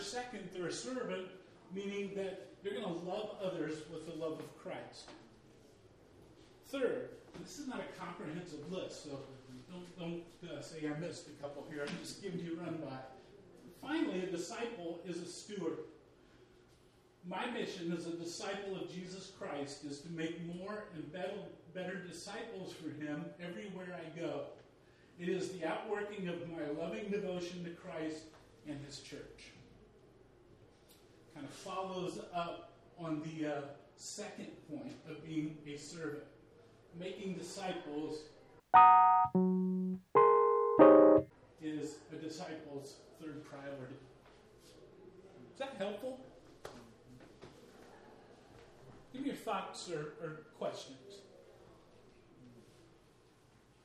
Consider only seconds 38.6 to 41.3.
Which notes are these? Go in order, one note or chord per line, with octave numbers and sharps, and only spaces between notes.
F#5 A#5 D#6
F#3
G#4 A#4 C6
D#4 G4 G#4 C5 C#5 D#5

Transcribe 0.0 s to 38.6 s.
Second, they're a servant, meaning that they're going to love others with the love of Christ. Third, this is not a comprehensive list, so don't, don't uh, say I missed a couple here. I'm just giving you a run by. Finally, a disciple is a steward. My mission as a disciple of Jesus Christ is to make more and better, disciples for Him everywhere I go. It is the outworking of my loving devotion to Christ and His church. Kind of follows up on the uh, second point of being a servant. Making disciples